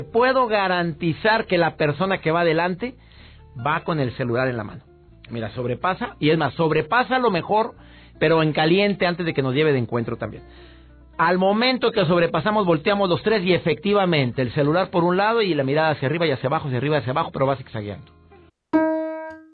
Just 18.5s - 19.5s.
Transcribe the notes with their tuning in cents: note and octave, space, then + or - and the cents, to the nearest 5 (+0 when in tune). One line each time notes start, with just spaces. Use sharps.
D#4 +35